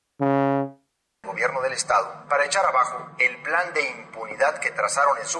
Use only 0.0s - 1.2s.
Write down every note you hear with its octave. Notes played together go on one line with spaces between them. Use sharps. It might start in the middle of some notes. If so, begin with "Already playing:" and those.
C#3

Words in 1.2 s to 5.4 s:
Gobierno del Estado para echar abajo el plan de impunidad que trazaron en su